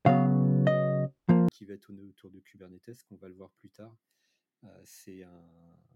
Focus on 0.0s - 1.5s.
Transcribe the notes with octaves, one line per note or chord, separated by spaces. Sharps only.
C#3 F#3 B3 F5
D#5
F3 A#3